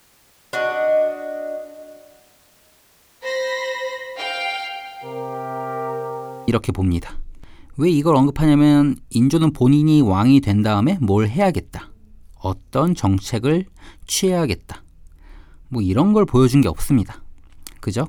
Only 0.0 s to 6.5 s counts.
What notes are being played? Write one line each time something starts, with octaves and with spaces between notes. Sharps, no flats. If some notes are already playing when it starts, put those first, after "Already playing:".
D4 F#4 D#5
C5 B5 A#6
F5 G5
C3 G4 A#4